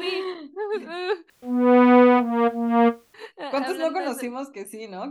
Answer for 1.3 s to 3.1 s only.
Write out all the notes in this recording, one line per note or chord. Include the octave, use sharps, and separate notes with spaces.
B3
A#3
A#3